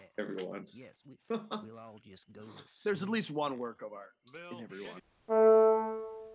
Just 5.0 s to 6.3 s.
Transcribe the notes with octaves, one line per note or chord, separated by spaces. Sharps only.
A3